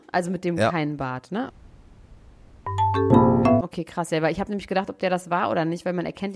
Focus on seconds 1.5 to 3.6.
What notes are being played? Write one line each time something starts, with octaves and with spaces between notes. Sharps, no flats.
G2
A5
C#4 G4 A4
A#1 C3 A5 B5
A2 B3 E5 F5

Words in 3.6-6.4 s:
Okay, krass. Ja, weil ich habe nämlich gedacht, ob der das war oder nicht, weil man erkennt